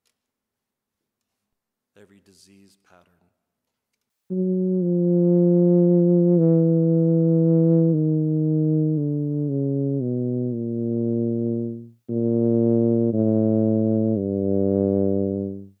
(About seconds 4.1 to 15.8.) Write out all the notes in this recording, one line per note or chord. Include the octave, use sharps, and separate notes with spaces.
F#3
F3
E3
D#3
D3
C#3
B2
A#2
A#2
A2
G2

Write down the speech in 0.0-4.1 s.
every disease pattern,